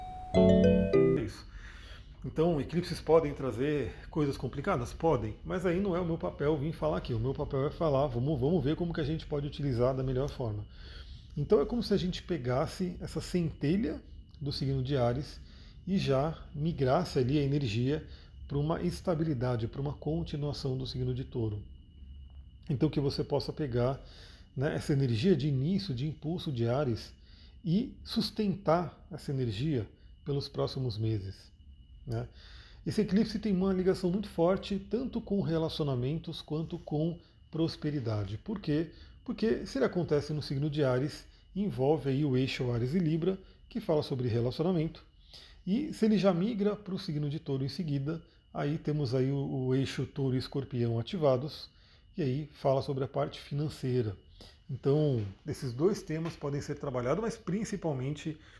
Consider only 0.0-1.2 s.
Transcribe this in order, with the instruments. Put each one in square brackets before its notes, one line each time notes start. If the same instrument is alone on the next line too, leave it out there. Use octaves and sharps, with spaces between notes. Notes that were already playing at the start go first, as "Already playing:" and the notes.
Already playing: [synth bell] F#5
[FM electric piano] G1 F#2 F#3 A3 [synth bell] E5
[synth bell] D5
B4
[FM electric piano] C3 E3 [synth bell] G4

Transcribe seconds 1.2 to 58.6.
isso. Então, eclipses podem trazer coisas complicadas? Podem, mas aí não é o meu papel vir falar aqui. O meu papel é falar, vamos, vamos ver como que a gente pode utilizar da melhor forma. Então é como se a gente pegasse essa centelha do signo de Ares e já migrasse ali a energia para uma estabilidade, para uma continuação do signo de Touro. Então que você possa pegar né, essa energia de início, de impulso de Ares e sustentar essa energia pelos próximos meses. Né? Esse eclipse tem uma ligação muito forte tanto com relacionamentos quanto com prosperidade. Por quê? Porque se ele acontece no signo de Ares, envolve aí o eixo Ares e Libra, que fala sobre relacionamento. E se ele já migra para o signo de Touro em seguida, aí temos aí o, o eixo Touro e Escorpião ativados, e aí fala sobre a parte financeira. Então, esses dois temas podem ser trabalhados, mas principalmente